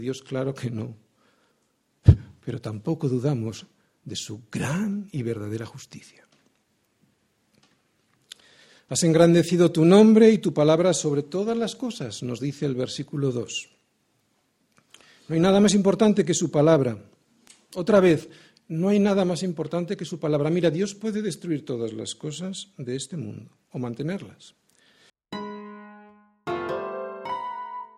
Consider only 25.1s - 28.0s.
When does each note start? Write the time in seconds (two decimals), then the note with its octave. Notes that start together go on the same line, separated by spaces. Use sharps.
25.33 G#3 B5
26.47 F1 A3 B3 F4
26.69 G3 C5
27.25 F#5 A#5 B5